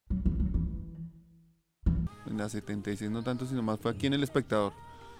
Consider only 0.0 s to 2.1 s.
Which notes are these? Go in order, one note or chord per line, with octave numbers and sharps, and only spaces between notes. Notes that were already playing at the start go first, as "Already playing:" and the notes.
F#3
E3
F#3
E3
E3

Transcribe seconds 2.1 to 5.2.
en la 76 no tanto, sino más fue aquí en el espectador,